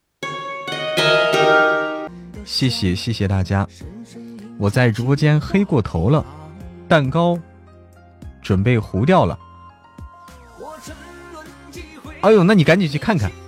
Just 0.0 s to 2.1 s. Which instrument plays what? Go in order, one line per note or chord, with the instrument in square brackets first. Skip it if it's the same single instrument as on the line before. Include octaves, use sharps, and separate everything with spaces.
[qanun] C#5
D#5 F#5
A#4 D#5 E5 G#5
D#4 G4 A#4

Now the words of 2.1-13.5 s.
谢谢谢谢大家。我在直播间黑过头了，蛋糕准备糊掉了。哎呦，那你赶紧去看看，